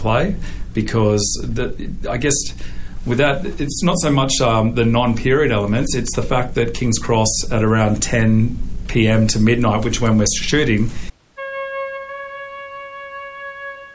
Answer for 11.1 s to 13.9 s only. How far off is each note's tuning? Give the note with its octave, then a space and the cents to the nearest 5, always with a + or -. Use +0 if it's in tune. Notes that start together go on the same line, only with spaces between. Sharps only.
C#5 -30
C#5 +5